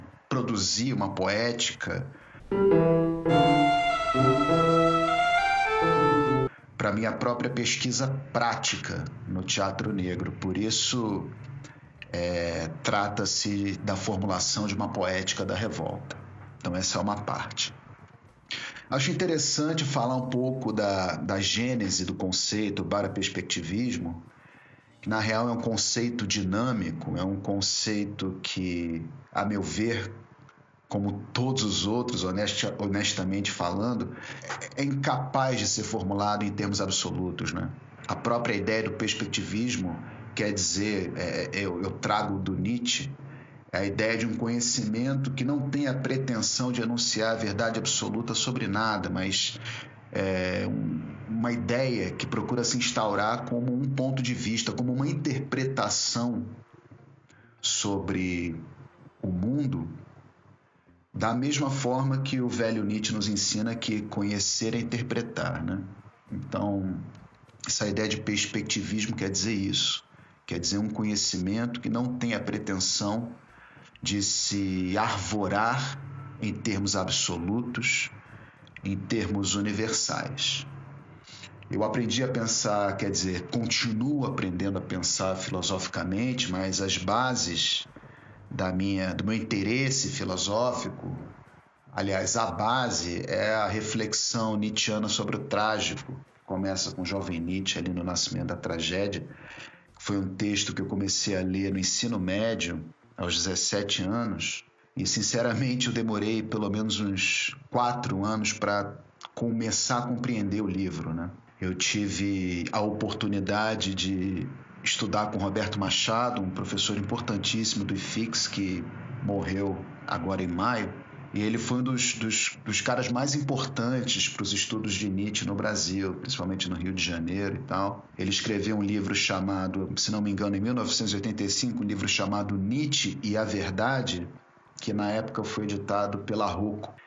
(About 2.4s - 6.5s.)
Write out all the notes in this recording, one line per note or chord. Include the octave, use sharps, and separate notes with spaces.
G3
E3
E3
D3 F5
E5
C3
D3
E3
F5
G5
A4
E3
D3
D3
C3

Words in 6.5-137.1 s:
para minha própria pesquisa prática no teatro negro. Por isso, é, trata-se da formulação de uma poética da revolta. Então, essa é uma parte. Acho interessante falar um pouco da, da gênese do conceito para perspectivismo, na real é um conceito dinâmico, é um conceito que, a meu ver, como todos os outros, honestamente falando, é incapaz de ser formulado em termos absolutos. Né? A própria ideia do perspectivismo quer dizer, é, eu, eu trago do Nietzsche, é a ideia de um conhecimento que não tem a pretensão de anunciar a verdade absoluta sobre nada, mas é, um, uma ideia que procura se instaurar como um ponto de vista, como uma interpretação sobre o mundo, da mesma forma que o velho Nietzsche nos ensina que conhecer é interpretar. Né? Então, essa ideia de perspectivismo quer dizer isso. Quer dizer um conhecimento que não tem a pretensão de se arvorar em termos absolutos, em termos universais. Eu aprendi a pensar, quer dizer, continuo aprendendo a pensar filosoficamente, mas as bases da minha, do meu interesse filosófico, aliás, a base é a reflexão nietzschiana sobre o trágico. Começa com o jovem Nietzsche ali no Nascimento da Tragédia. Foi um texto que eu comecei a ler no ensino médio aos 17 anos e sinceramente eu demorei pelo menos uns quatro anos para começar a compreender o livro, né? Eu tive a oportunidade de estudar com Roberto Machado, um professor importantíssimo do IFIX que morreu agora em maio. E ele foi um dos, dos, dos caras mais importantes para os estudos de Nietzsche no Brasil, principalmente no Rio de Janeiro e tal. Ele escreveu um livro chamado, se não me engano, em 1985, um livro chamado Nietzsche e a Verdade, que na época foi editado pela Ruco.